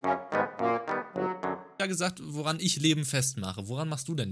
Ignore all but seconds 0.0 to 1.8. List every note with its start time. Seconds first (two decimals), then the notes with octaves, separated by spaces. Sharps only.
0.04 F#2 C#3 C#4
0.32 G#2 D#3 G3 G#3 B3
0.59 F#2 A#2 A#3
0.88 D#3 G3 B3
1.15 G1 F#3
1.43 F#2 D3 F#3